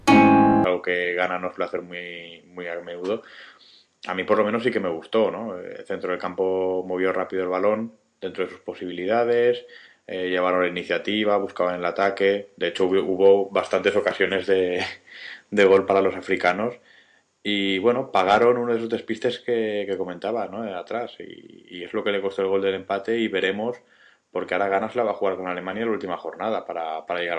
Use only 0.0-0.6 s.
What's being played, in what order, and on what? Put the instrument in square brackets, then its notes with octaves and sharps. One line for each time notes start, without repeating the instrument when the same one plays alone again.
[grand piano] A2 E3 G#3 C4 [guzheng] C#4